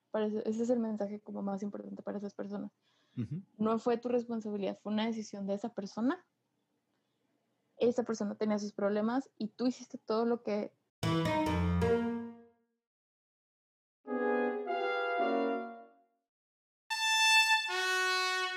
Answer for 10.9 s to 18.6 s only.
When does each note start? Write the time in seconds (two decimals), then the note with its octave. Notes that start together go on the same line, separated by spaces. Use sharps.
11.03 E3
11.25 D#4
11.46 F2
11.82 A#3
14.07 B3 C4 D4 G4 G#4
14.67 F4 G4 G#4 B4 F5
15.18 A#3 C#4 E4 F#4 D5 F5
16.91 A5
17.71 F#4